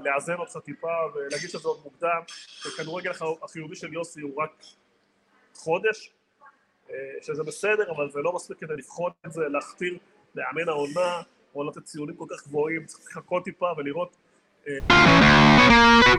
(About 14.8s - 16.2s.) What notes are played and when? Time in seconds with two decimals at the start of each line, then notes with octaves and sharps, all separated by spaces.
14.90 D2 F4
15.06 E3 C#4
15.22 D2
15.58 B3 C#5
15.70 A#3
16.02 F#4 B4